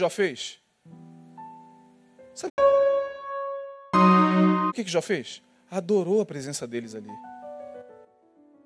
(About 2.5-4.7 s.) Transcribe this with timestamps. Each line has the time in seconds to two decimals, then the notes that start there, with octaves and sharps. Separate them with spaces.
2.58 C#5
3.93 F#3 D#4 C6 D#6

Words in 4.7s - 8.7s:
o que, que Jó fez? Adorou a presença deles ali.